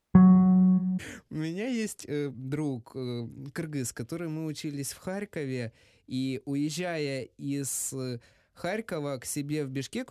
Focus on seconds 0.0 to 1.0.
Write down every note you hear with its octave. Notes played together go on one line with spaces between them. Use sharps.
F#3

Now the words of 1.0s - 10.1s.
у меня есть э, друг э, кыргыз, который мы учились в Харькове, и уезжая из э, Харькова к себе в Бишкек,